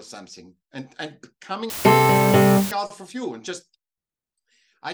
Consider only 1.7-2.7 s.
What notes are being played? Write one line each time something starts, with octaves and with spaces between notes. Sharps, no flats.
C3 A4
G3
C3